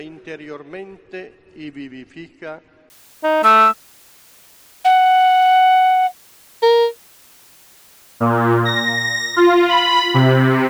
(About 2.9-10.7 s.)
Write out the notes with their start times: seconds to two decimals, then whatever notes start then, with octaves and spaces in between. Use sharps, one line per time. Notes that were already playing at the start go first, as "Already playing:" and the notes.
3.23 D#4
3.44 A3 E6
4.85 F#5
6.62 A#4
8.20 A#2
8.65 A#6
9.36 F4
9.69 B5
10.14 C3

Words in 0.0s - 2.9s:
interiormente y vivifica